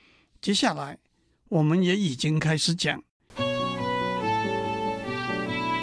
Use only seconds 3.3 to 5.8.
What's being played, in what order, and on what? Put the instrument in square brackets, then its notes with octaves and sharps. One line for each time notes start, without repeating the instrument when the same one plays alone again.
[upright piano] B2 [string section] C#5
[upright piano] F#3 C#4
[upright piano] B2 [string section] B4
[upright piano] F#3 C#4
[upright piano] A2 [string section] A4
[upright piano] G3 C#4 G4
[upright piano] A2 [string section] A4
[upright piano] G3 C#4 G4
[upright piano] B2 [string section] G4
[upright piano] F#3 A3 D4
[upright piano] B2 [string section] E4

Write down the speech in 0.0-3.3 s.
接下来我们也已经开始讲